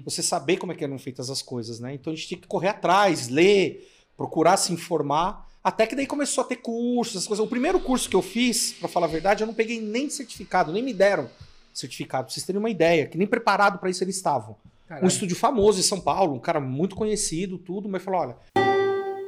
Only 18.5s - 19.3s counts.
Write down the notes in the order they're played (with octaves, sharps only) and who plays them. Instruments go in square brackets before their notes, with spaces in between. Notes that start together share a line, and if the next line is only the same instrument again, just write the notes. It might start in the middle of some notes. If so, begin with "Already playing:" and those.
[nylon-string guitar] G4